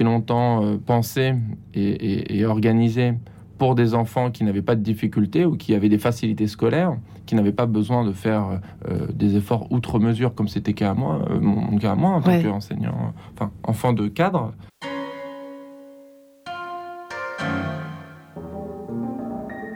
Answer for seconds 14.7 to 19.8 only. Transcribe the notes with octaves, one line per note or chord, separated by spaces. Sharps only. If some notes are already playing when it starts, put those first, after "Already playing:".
C#4 B4 A#5 C6
F4
A#4 C5 D5
F#2 D#3 F3 A3 E5 G5
E2
G3
G#4
A#2
C4
A#1
C#2
A#6
A3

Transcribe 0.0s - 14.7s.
longtemps euh, pensée et, organisée pour des enfants qui n'avaient pas de difficultés ou qui avaient des facilités scolaires, qui n'avaient pas besoin de faire des efforts outre mesure comme c'était cas à moi, mon, cas à moi en tant qu'enseignant, enfin enfant de cadre,